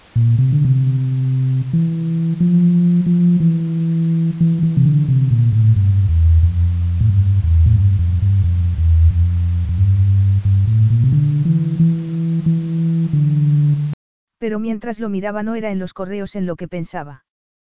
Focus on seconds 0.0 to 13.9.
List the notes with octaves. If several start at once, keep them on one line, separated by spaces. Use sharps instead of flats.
A#2
C3
D3
C3
E3
F3
F3
E3
E3
E3
C3
D3
C3
A#2
A2
G2
E2
F2
A2
G2
E2
A2
G2
F2
G2
F2
E2
F2
F2
G2
G2
A2
A#2
C3
D3
E3
E3
E3
D3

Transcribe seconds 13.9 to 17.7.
Pero mientras lo miraba no era en los correos en lo que pensaba.